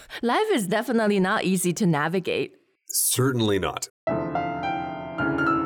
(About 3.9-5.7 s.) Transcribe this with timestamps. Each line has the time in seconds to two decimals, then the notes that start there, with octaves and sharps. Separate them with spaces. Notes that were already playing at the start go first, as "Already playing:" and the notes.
4.07 F1 E2 D3 F3 E5
4.35 F5
4.63 G5
5.18 E1 D2 C#3 E3 F6
5.38 F6
5.46 E6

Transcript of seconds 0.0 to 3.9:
Life is definitely not easy to navigate. Certainly not.